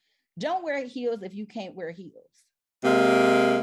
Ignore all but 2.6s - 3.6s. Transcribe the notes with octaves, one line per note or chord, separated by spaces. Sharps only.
C3 G#3 A#3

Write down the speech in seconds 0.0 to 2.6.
don't wear heels if you can't wear heels,